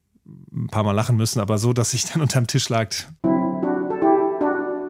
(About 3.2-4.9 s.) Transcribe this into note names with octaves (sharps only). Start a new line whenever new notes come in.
D3 F#3 C4 E4
D4 F#4
A4
E4 G4
D4 F#4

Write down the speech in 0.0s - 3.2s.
ein paar Mal lachen müssen, aber so, dass ich dann unterm Tisch lag,